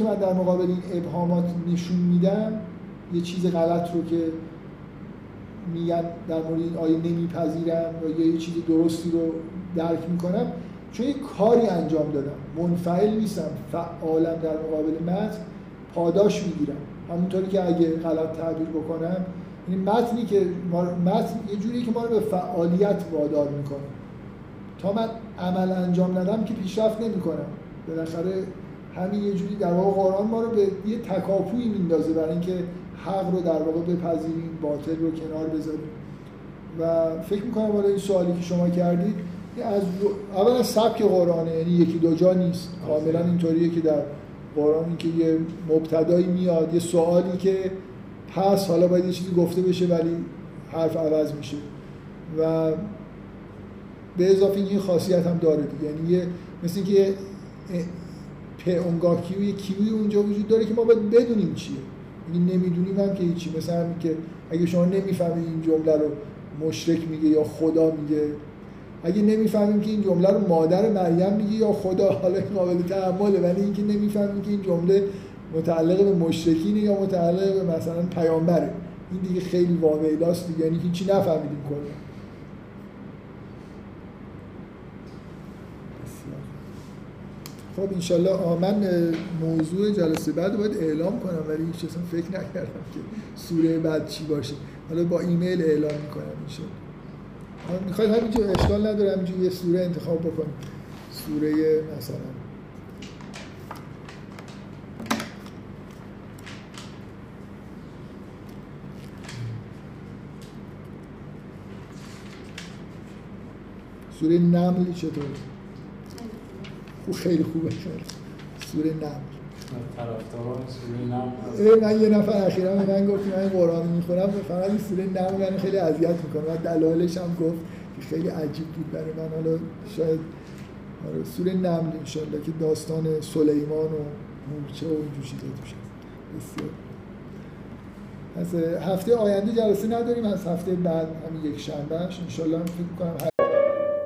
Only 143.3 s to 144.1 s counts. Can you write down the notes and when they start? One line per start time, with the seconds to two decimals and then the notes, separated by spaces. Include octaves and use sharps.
143.39 C#5
143.53 D5
143.67 D5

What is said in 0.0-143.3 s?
که من در مقابل این ابهامات نشون میدم یه چیز غلط رو که میگن در مورد این آیه نمیپذیرم یا یه چیز درستی رو درک می‌کنم چون یه کاری انجام دادم. منفعل نیستم فعالم در مقابل متن پاداش می‌گیرم. همونطوری که اگه غلط تعبیر بکنم این متنی که ما متن یه جوری که ما رو به فعالیت وادار می‌کنه. تا من عمل انجام ندم که پیشرفت نمی‌کنم. بالاخره همین یه جوری در واقع قرآن ما رو به یه تکاپویی میندازه برای اینکه حق رو در واقع بپذیریم باطل رو کنار بذاریم. و فکر می‌کنم برای این سوالی که شما کردید از اول سبک قرآنه یعنی یکی دو جا نیست. کاملا اینطوریه که در قرآن که یه مبتدایی میاد یه سوالی که پس حالا باید یه چیزی گفته بشه ولی حرف عوض میشه. و به اضافه این خاصیت هم داره دیگه. یعنی یه مثل اینکه پیامگاه کیوی کیوی اونجا وجود داره که ما باید بدونیم چیه. یعنی نمی‌دونیم هم که مثلا همین که اگه شما نمی‌فهمید این جمله رو مشرک میگه یا خدا میگه اگه نمی‌فهمیم که این جمله رو مادر مریم میگه یا خدا حالا قابل تحمله ولی اینکه نمی‌فهمیم که این جمله متعلق به مشرکینه یا متعلق به مثلا پیامبره. این دیگه خیلی واویلاست دیگه یعنی هیچی نفهمیدیم کلا. خب انشالله من موضوع جلسه بعد باید اعلام کنم ولی هیچ فکر نکردم که سوره بعد چی باشه. حالا با ایمیل اعلام می‌کنم انشالله. می‌خواید همینجور اشکال نداره همینجور یه سوره انتخاب بکنیم. سوره مثلا. سوره نمل چطور؟ او خیلی خوبه. سوره نمل. من یه نفر اخیرا به من گفت من قرآن می‌خونم. فقط این سوره نمل من خیلی اذیت می‌کنه و دلایلش هم گفت که خیلی عجیب بود برای من. حالا شاید آره سوره نمل انشالله که داستان سلیمان و مورچه و اینجور چیزا توش بسیار. از هفته آینده جلسه نداریم از هفته بعد همین یک شنبهش انشالله فکر کنم